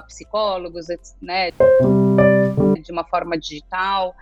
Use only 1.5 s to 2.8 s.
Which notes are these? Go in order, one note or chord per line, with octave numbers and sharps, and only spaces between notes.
C5
C3 G3
D5
D3 G3